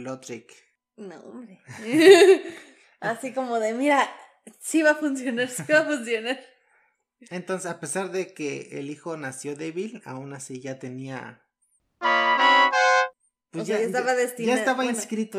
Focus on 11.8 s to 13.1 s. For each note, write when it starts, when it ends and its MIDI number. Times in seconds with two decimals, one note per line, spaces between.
12.02 12.35 58
12.02 12.35 65
12.02 12.35 73
12.02 12.35 75
12.02 12.35 83
12.36 12.65 60
12.36 12.65 61
12.36 12.65 63
12.36 12.65 66
12.36 12.65 73
12.36 12.65 83
12.72 13.02 72
12.72 13.02 78
12.72 13.02 80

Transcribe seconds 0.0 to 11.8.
Lothric. No, hombre. Así como de, mira, sí va a funcionar, sí va a funcionar. Entonces, a pesar de que el hijo nació débil, aún así ya tenía.